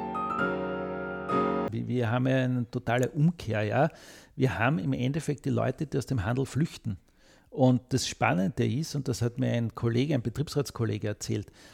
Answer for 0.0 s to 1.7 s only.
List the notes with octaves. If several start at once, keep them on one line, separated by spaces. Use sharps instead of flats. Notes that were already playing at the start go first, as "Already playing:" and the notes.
Already playing: D#2 C#3 F#3 A#3 G5 A5
D#6
E6
D#2 C#3 F#3 A#3 F6
D#2 C#3 F#3 A#3 D#6